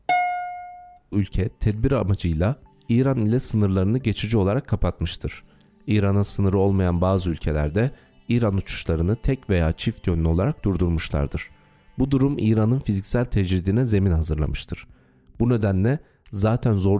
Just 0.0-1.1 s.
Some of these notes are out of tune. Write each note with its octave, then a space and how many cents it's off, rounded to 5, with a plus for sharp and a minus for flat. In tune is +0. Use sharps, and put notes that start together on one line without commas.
F5 +45